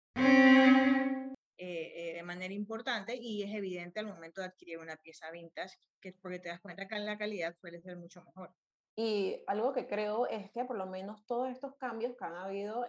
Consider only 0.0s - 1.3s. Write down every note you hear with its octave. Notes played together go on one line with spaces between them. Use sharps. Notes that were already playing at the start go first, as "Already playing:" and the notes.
C4 C#4